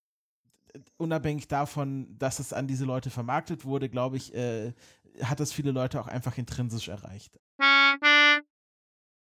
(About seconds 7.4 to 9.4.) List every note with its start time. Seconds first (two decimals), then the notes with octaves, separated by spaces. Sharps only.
7.61 C#4
8.03 D4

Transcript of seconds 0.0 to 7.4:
unabhängig davon, dass es an diese Leute vermarktet wurde, glaube ich, äh, hat das viele Leute auch einfach intrinsisch erreicht.